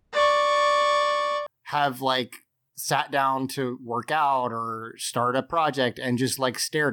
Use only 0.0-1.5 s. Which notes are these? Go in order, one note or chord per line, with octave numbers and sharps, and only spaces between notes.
D5 C#6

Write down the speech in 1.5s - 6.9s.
have like sat down to work out or start a project and just like stared